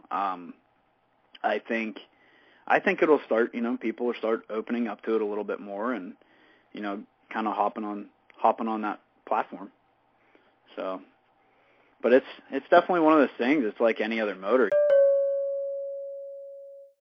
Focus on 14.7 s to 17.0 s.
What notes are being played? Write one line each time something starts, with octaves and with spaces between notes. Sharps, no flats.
D5
C#5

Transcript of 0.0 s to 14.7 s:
um I think I think it'll start, you know, people will start opening up to it a little bit more and you know, kind of hopping on hopping on that platform. So but it's it's definitely one of those things. It's like any other motor.